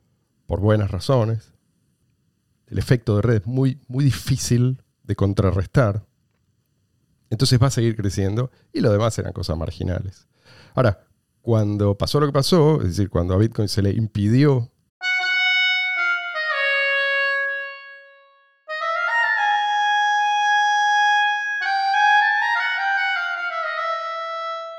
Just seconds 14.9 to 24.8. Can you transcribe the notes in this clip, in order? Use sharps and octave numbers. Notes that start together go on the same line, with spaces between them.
F#5
F#5
F5
D#5
C#5
D#5
E5
F5
A#5
A5
G#5
F#5
G5
G#5
A5
A#5
F5
F#5
G5
F#5
F5
F5
E5
D#5
E5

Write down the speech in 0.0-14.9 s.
por buenas razones el efecto de red es muy, muy difícil de contrarrestar. Entonces va a seguir creciendo y lo demás eran cosas marginales. Ahora, cuando pasó lo que pasó, es decir, cuando a Bitcoin se le impidió